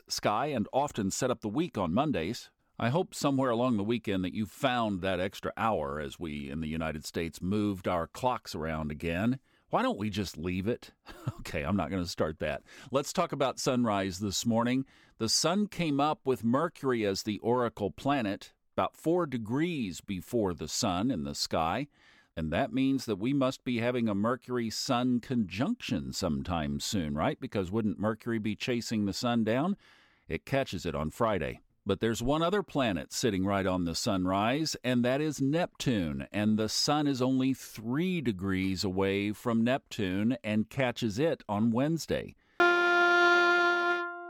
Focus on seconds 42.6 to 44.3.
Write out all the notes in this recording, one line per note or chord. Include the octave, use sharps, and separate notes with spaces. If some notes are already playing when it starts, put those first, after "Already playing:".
Already playing: F4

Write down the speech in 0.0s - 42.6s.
sky and often set up the week on Mondays. I hope somewhere along the weekend that you found that extra hour as we in the United States moved our clocks around again. Why don't we just leave it? Okay, I'm not going to start that. Let's talk about sunrise this morning. The sun came up with Mercury as the oracle planet about four degrees before the sun in the sky. And that means that we must be having a Mercury Sun conjunction sometime soon, right? Because wouldn't Mercury be chasing the sun down? It catches it on Friday. But there's one other planet sitting right on the sunrise, and that is Neptune. And the sun is only three degrees away from Neptune and catches it on Wednesday.